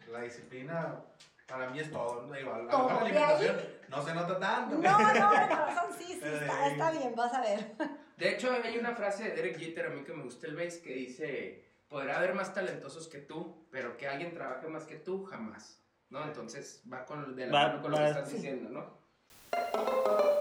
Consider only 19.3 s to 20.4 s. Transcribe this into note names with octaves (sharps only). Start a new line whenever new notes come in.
F5
A3
C5
G#3
D5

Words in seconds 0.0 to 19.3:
La disciplina para mí es todo. ¿no? Digo, a Todo. la De ahí- alimentación no se nota tanto. No, no, de corazón sí, sí, está, ahí- está bien, vas a ver. De hecho, hay una frase de Derek Jeter, a mí que me gusta el bass, que dice, podrá haber más talentosos que tú, pero que alguien trabaje más que tú, jamás. ¿No? Entonces va con, de la Va- mano con lo va- que estás sí. diciendo, ¿no?